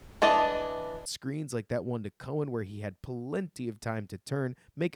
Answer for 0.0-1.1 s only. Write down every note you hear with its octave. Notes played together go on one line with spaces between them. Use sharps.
E3 D4 D#5 A5